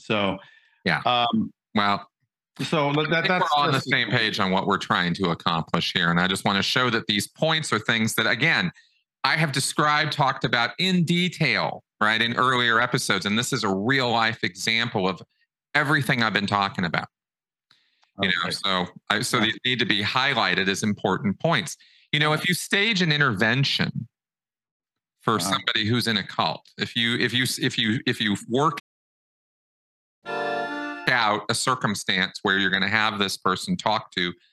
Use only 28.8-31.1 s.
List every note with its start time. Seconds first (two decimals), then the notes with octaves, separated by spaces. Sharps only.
30.25 D3 G3 A#3 F4 A5
30.69 D4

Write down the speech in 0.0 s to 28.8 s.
So yeah. Um, well, so that, that's we're on the same page on what we're trying to accomplish here, and I just want to show that these points are things that again I have described, talked about in detail, right, in earlier episodes, and this is a real life example of everything I've been talking about. You okay. know, so I, so these need to be highlighted as important points. You know, if you stage an intervention for somebody who's in a cult, if you if you if you if you work